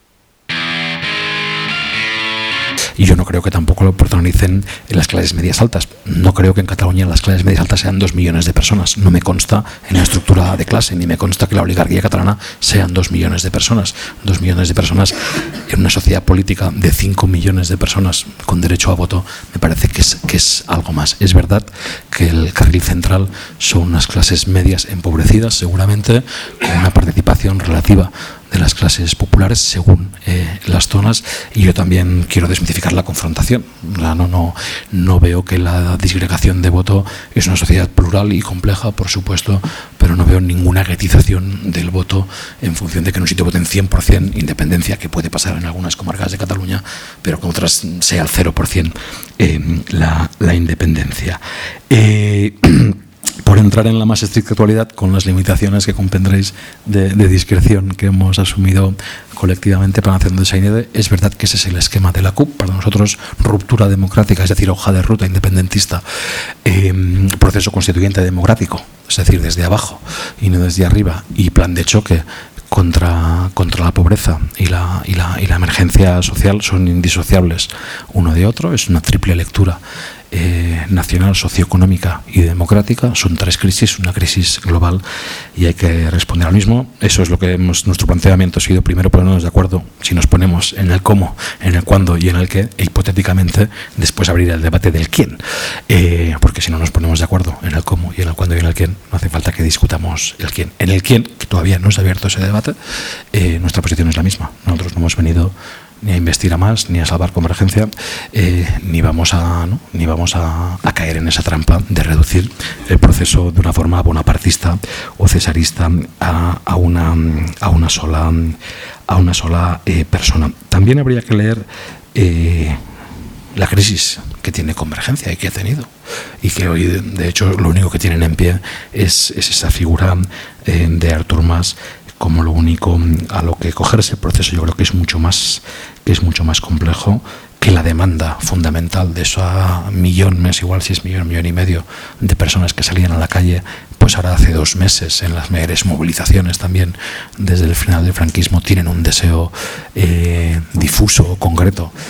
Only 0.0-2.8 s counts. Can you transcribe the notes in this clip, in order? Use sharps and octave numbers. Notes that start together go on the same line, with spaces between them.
E2
D#3 G#3
D2 F5
A2
C#4 F4